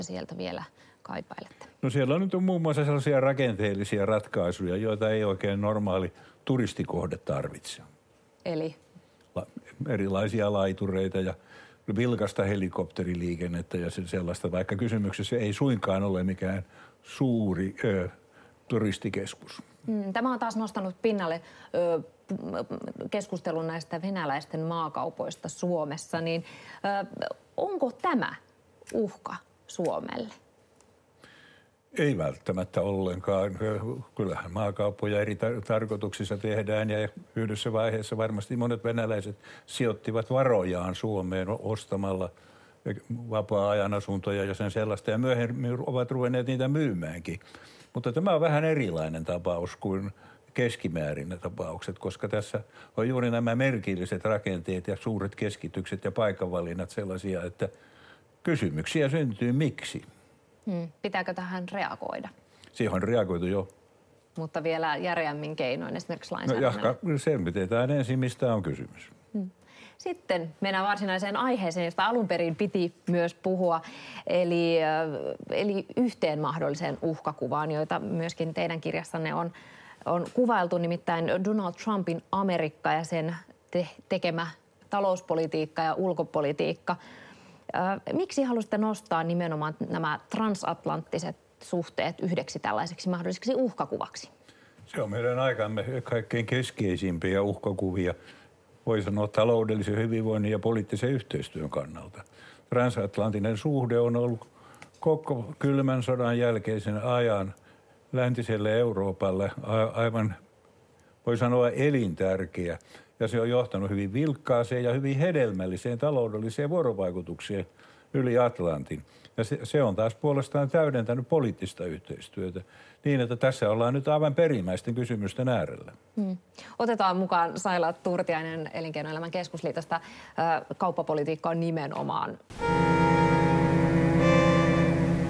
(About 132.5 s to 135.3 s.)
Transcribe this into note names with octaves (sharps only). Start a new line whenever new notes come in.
F2 C#3 E3 G#4 A#4
C5 D5